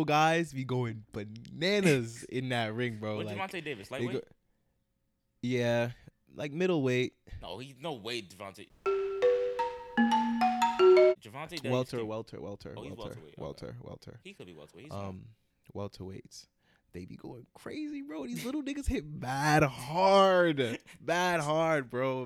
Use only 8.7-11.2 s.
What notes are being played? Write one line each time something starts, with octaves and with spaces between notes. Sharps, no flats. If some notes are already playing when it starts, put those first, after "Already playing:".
G4
B4
A#5
A#3
A5
F#5
A#5
F#4
D#5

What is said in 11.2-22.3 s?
Gervonta Davis. welter, can- welter, welter, Oh, he's welter, okay. welter, welter. He could be welterweight. He's um, Um, welterweights. They be going crazy, bro. These little niggas hit bad hard, bad hard, bro,